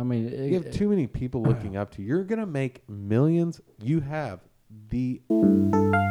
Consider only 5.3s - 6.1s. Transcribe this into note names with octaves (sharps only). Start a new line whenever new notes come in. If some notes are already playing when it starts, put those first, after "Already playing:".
Already playing: A3 E4
G2
G2 A4
F5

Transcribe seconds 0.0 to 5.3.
mean, You have too many people looking up to you. You're going to make millions. You have the